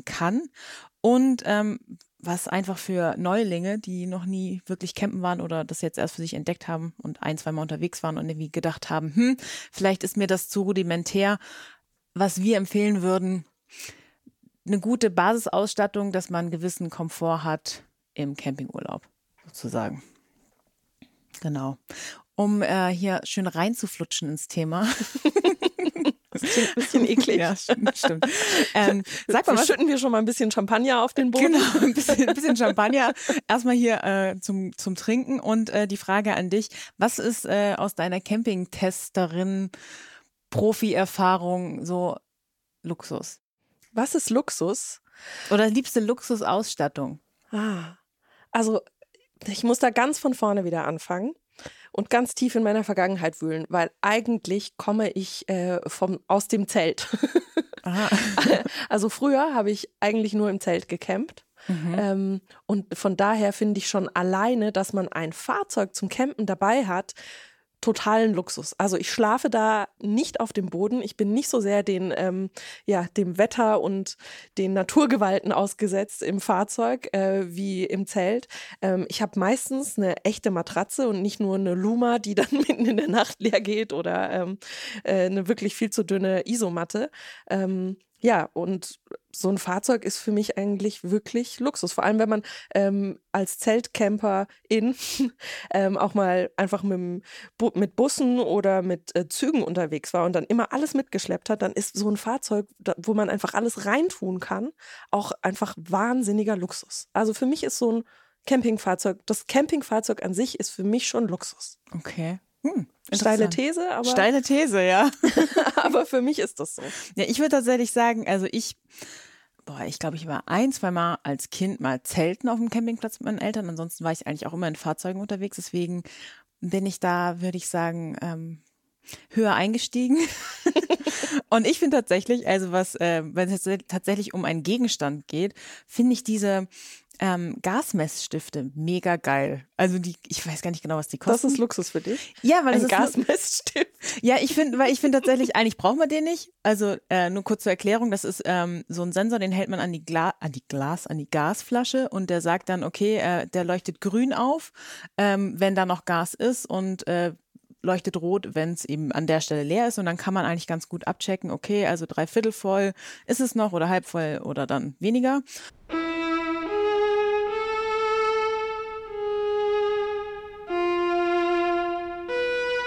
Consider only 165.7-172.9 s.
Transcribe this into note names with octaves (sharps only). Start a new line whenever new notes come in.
E4
G#4
A4
G#4
F4
B4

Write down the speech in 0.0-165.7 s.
kann und ähm, was einfach für Neulinge, die noch nie wirklich campen waren oder das jetzt erst für sich entdeckt haben und ein, zwei Mal unterwegs waren und irgendwie gedacht haben, hm, vielleicht ist mir das zu rudimentär, was wir empfehlen würden, eine gute Basisausstattung, dass man einen gewissen Komfort hat im Campingurlaub, sozusagen. Genau. Um äh, hier schön reinzuflutschen ins Thema. Das klingt ein bisschen eklig. ja, stimmt. stimmt. Ähm, sag mal, was schütten wir schon mal ein bisschen Champagner auf den Boden? Genau, ein bisschen, ein bisschen Champagner. Erstmal hier äh, zum, zum Trinken und äh, die Frage an dich. Was ist äh, aus deiner Campingtesterin Profi-Erfahrung so Luxus? Was ist Luxus? Oder liebste Luxusausstattung? Ah, also ich muss da ganz von vorne wieder anfangen und ganz tief in meiner Vergangenheit wühlen, weil eigentlich komme ich äh, vom aus dem Zelt. also früher habe ich eigentlich nur im Zelt gecampt. Mhm. Ähm, und von daher finde ich schon alleine, dass man ein Fahrzeug zum Campen dabei hat, totalen Luxus. Also ich schlafe da nicht auf dem Boden. Ich bin nicht so sehr den, ähm, ja, dem Wetter und den Naturgewalten ausgesetzt im Fahrzeug äh, wie im Zelt. Ähm, ich habe meistens eine echte Matratze und nicht nur eine Luma, die dann mitten in der Nacht leer geht oder ähm, äh, eine wirklich viel zu dünne Isomatte. Ähm, ja, und so ein Fahrzeug ist für mich eigentlich wirklich Luxus. Vor allem, wenn man ähm, als Zeltcamper in ähm, auch mal einfach mit, mit Bussen oder mit äh, Zügen unterwegs war und dann immer alles mitgeschleppt hat, dann ist so ein Fahrzeug, wo man einfach alles reintun kann, auch einfach wahnsinniger Luxus. Also für mich ist so ein Campingfahrzeug, das Campingfahrzeug an sich ist für mich schon Luxus. Okay. Hm, Steile These, aber. Steile These, ja. aber für mich ist das so. Ja, ich würde tatsächlich sagen, also ich, boah, ich glaube, ich war ein, zwei Mal als Kind mal zelten auf dem Campingplatz mit meinen Eltern. Ansonsten war ich eigentlich auch immer in Fahrzeugen unterwegs. Deswegen bin ich da, würde ich sagen, ähm, höher eingestiegen. Und ich finde tatsächlich, also was, äh, wenn es tatsächlich um einen Gegenstand geht, finde ich diese ähm, Gasmessstifte mega geil. Also die, ich weiß gar nicht genau, was die kosten. Das ist Luxus für dich. Ja, weil ein Gasmessstift. Ja, ich finde, weil ich finde tatsächlich, eigentlich braucht man den nicht. Also äh, nur kurz zur Erklärung, das ist ähm, so ein Sensor, den hält man an die Glas, an die Glas, an die Gasflasche und der sagt dann, okay, äh, der leuchtet grün auf, ähm, wenn da noch Gas ist und äh, leuchtet rot, wenn es eben an der Stelle leer ist und dann kann man eigentlich ganz gut abchecken, okay, also drei Viertel voll ist es noch oder halb voll oder dann weniger.